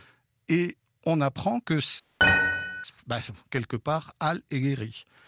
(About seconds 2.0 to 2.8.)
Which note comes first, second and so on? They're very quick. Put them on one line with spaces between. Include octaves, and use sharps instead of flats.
F#6 D#7 A#6